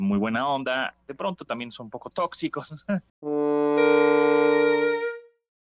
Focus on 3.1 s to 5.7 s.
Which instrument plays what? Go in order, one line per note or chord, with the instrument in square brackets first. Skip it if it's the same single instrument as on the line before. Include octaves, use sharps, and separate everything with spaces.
[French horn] D3
[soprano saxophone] A#4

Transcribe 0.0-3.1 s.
muy buena onda, de pronto también son un poco tóxicos,